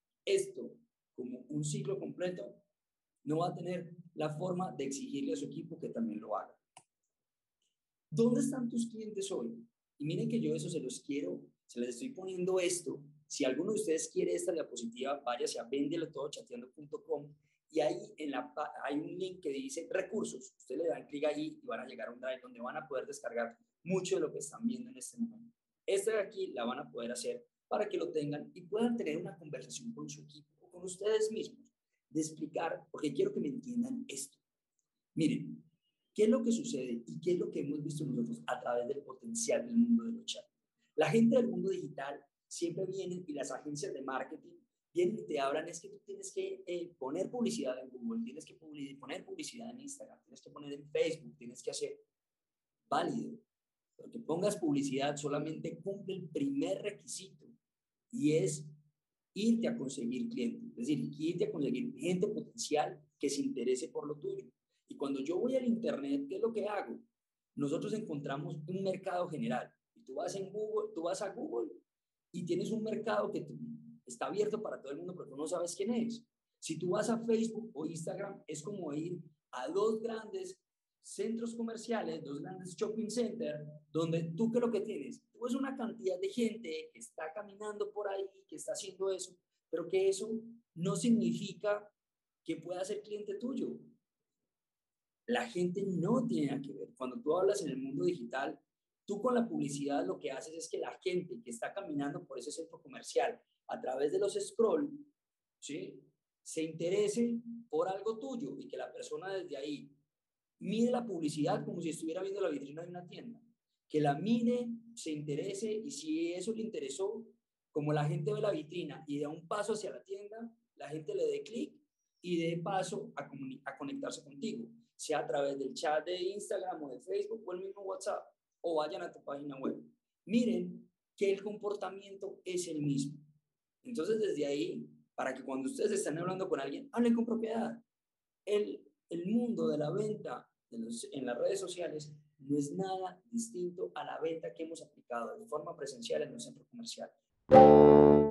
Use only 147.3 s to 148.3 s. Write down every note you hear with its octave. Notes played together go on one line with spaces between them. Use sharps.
D2 A3 C5 C#5 G5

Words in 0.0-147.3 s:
esto como un ciclo completo, no va a tener la forma de exigirle a su equipo que también lo haga. ¿Dónde están tus clientes hoy? Y miren que yo eso se los quiero, se les estoy poniendo esto. Si alguno de ustedes quiere esta diapositiva, váyase a vendelotodochateando.com y ahí en la, hay un link que dice recursos. Ustedes le dan clic ahí y van a llegar a un drive donde van a poder descargar mucho de lo que están viendo en este momento. Esta de aquí la van a poder hacer para que lo tengan y puedan tener una conversación con su equipo o con ustedes mismos. De explicar, porque quiero que me entiendan esto. Miren, ¿qué es lo que sucede y qué es lo que hemos visto nosotros a través del potencial del mundo de los chats? La gente del mundo digital siempre viene y las agencias de marketing vienen y te hablan, es que tú tienes que eh, poner publicidad en Google, tienes que poner publicidad en Instagram, tienes que poner en Facebook, tienes que hacer válido. Pero que pongas publicidad solamente cumple el primer requisito y es irte a conseguir clientes, es decir, irte a conseguir gente potencial que se interese por lo tuyo. Y cuando yo voy al Internet, ¿qué es lo que hago? Nosotros encontramos un mercado general. Y tú vas en Google, tú vas a Google y tienes un mercado que está abierto para todo el mundo, pero tú no sabes quién es. Si tú vas a Facebook o Instagram, es como ir a dos grandes centros comerciales, dos grandes shopping centers, donde tú qué es lo que tienes? Tú ves una cantidad de gente que está caminando por ahí, que está haciendo eso, pero que eso no significa que pueda ser cliente tuyo. La gente no tiene que ver. Cuando tú hablas en el mundo digital, tú con la publicidad lo que haces es que la gente que está caminando por ese centro comercial a través de los scroll, ¿sí? se interese por algo tuyo y que la persona desde ahí mide la publicidad como si estuviera viendo la vitrina de una tienda. Que la mire, se interese y si eso le interesó, como la gente ve la vitrina y da un paso hacia la tienda, la gente le dé clic y dé paso a, a conectarse contigo, sea a través del chat de Instagram o de Facebook o el mismo WhatsApp, o vayan a tu página web. Miren que el comportamiento es el mismo. Entonces, desde ahí, para que cuando ustedes estén hablando con alguien, hablen con propiedad. El el mundo de la venta en las redes sociales no es nada distinto a la venta que hemos aplicado de forma presencial en un centro comercial,